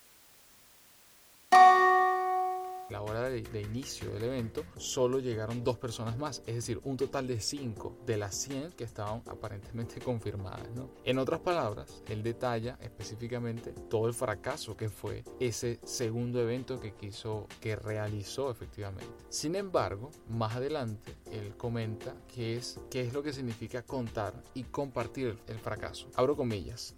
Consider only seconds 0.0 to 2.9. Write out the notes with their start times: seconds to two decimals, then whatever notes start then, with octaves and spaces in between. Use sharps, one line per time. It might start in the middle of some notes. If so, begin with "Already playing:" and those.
1.52 F#4 D6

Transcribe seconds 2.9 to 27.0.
la hora de, inicio del evento, solo llegaron dos personas más. Es decir, un total de cinco de las 100 que estaban aparentemente confirmadas. ¿no? En otras palabras, él detalla específicamente todo el fracaso que fue ese segundo evento que quiso, que realizó efectivamente. Sin embargo, más adelante, él comenta que es, qué es lo que significa contar y compartir el fracaso. Abro comillas.